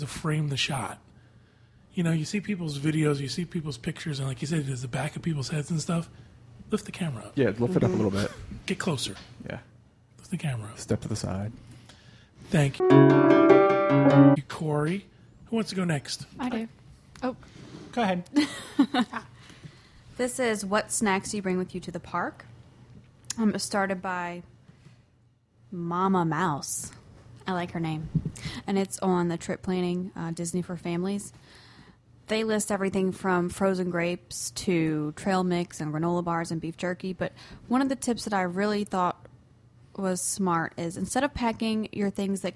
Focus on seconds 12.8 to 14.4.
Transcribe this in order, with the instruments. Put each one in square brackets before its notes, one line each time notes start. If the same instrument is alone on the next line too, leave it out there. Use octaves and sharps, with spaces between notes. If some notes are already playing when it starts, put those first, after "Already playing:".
Already playing: [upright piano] F#4
[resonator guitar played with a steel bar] C#3 [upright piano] E4
[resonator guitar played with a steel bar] G3 [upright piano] D4
[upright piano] E4
[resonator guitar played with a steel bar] G3
[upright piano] E4
[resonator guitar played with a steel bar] G3 [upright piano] G4
[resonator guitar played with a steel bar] G3
C#3
[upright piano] C#4
[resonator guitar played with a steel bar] C#3
[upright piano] D4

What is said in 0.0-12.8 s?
to frame the shot. You know, you see people's videos, you see people's pictures, and like you said, there's the back of people's heads and stuff. Lift the camera up. yeah, lift it up a little bit. Get closer. Yeah, Lift the camera up. step to the side. Thank